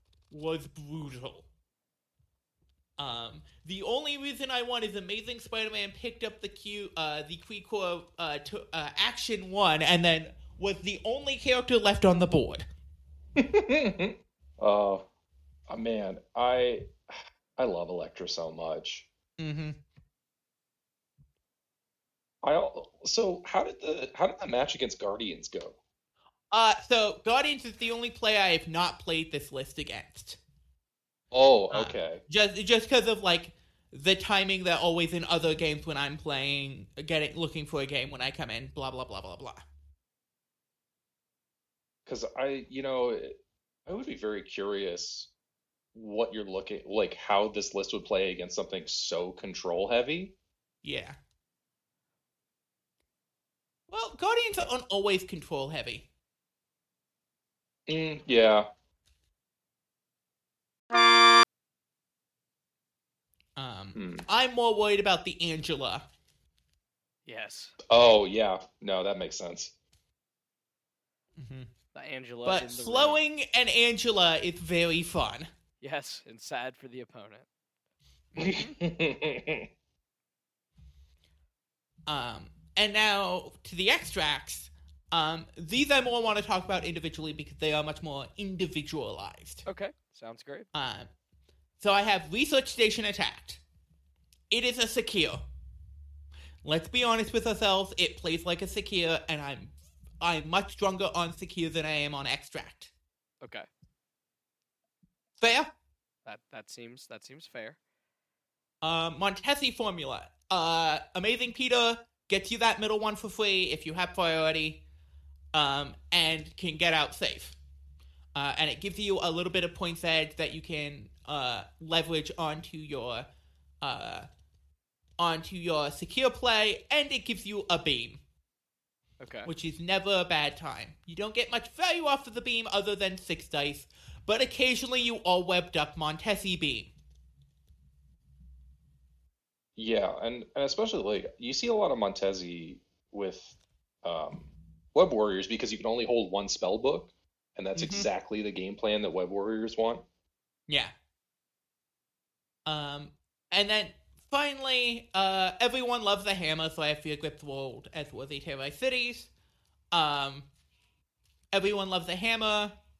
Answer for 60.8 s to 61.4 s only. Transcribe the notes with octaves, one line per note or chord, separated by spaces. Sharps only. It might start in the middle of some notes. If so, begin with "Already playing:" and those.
A#3 F4 D6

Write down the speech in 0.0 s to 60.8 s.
was brutal. Um, the only reason I won is Amazing Spider-Man picked up the Q, uh, the Queecore uh, to, uh, action one, and then was the only character left on the board. Oh, uh, man, I I love Elektra so much. Mm-hmm. I so how did the how did the match against Guardians go? Uh, so Guardians is the only play I have not played this list against. Oh, Uh, okay. Just just because of like the timing that always in other games when I'm playing, getting looking for a game when I come in, blah blah blah blah blah. Because I, you know, I would be very curious what you're looking like how this list would play against something so control heavy. Yeah. Well, Guardians aren't always control heavy. Mm, yeah.